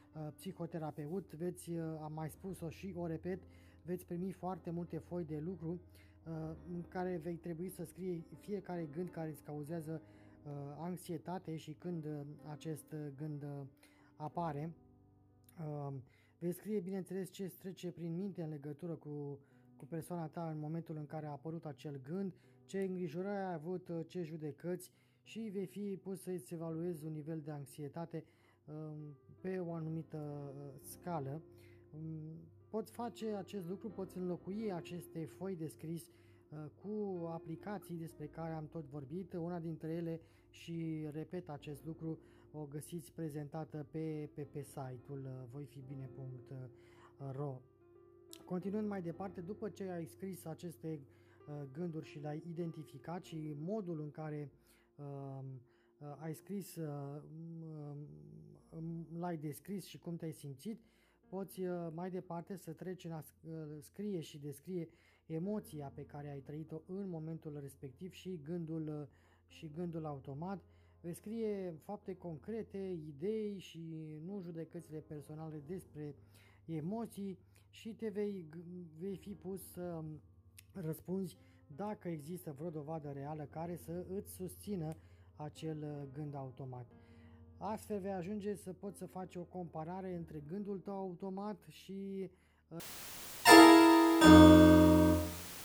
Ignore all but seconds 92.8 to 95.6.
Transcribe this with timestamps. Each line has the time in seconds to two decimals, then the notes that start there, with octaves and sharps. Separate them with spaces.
93.46 E4 G#4 A#4 F5 A5 A#5
94.21 F2 D#4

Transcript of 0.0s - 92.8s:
psihoterapeut, veți, uh, am mai spus-o și o repet, veți primi foarte multe foi de lucru în care vei trebui să scrie fiecare gând care îți cauzează anxietate și când acest gând apare. Vei scrie, bineînțeles, ce îți trece prin minte în legătură cu, cu persoana ta în momentul în care a apărut acel gând, ce îngrijorări ai avut, ce judecăți și vei fi pus să-ți evaluezi un nivel de anxietate um, pe o anumită uh, scală. Um, poți face acest lucru, poți înlocui aceste foi de scris cu aplicații despre care am tot vorbit. Una dintre ele și repet acest lucru, o găsiți prezentată pe, pe, pe site-ul voifibine.ro Continuând mai departe, după ce ai scris aceste gânduri și le-ai identificat și modul în care uh, Uh, ai scris, uh, l-ai descris și cum te-ai simțit, poți uh, mai departe să treci în a scrie și descrie emoția pe care ai trăit-o în momentul respectiv și gândul, și gândul automat. Vei scrie fapte concrete, idei și nu judecățile personale despre emoții și te vei, vei fi pus să răspunzi dacă există vreo dovadă reală care să îți susțină acel uh, gând automat. Astfel vei ajunge să poți să faci o comparare între gândul tău automat și uh,